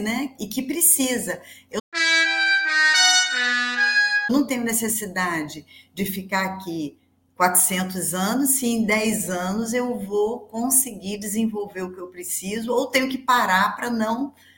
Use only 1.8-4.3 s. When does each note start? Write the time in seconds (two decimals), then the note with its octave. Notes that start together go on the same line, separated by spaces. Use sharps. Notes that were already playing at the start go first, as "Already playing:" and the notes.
1.94 E4
2.25 G5
2.65 D#4
2.95 F#5
3.34 B3
3.76 G#5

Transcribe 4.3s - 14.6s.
não tenho necessidade de ficar aqui 400 anos se em 10 anos eu vou conseguir desenvolver o que eu preciso ou tenho que parar para não